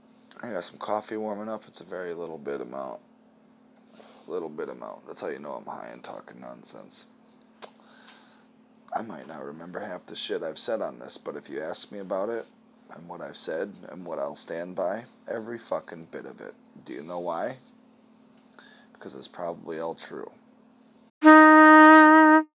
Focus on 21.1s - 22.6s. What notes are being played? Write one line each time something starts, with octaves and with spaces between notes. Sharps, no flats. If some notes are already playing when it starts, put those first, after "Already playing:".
D#4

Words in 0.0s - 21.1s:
I got some coffee warming up. It's a very little bit amount. Little bit amount. That's how you know I'm high and talking nonsense. I might not remember half the shit I've said on this, but if you ask me about it, and what I've said, and what I'll stand by, every fucking bit of it. Do you know why? Because it's probably all true.